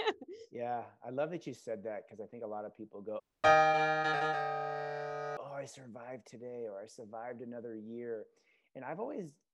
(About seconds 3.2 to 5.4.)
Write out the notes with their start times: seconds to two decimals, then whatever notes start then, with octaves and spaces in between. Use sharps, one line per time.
3.44 D#3 D#5 G5
3.74 D#3
4.04 D#3
4.13 D3
4.21 D#3
4.33 D3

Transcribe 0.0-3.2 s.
yeah, I love that you said that because I think a lot of people go,